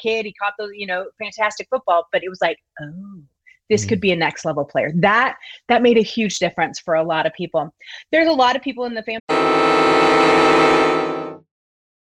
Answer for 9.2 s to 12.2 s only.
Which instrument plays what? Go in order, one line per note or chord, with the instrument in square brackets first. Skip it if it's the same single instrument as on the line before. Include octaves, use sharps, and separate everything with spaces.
[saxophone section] F#2 D#3 E3 F#3 C4 A4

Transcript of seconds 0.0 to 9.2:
kid. He caught those, you know, fantastic football. But it was like, oh, this could be a next level player. That that made a huge difference for a lot of people. There's a lot of people in the fan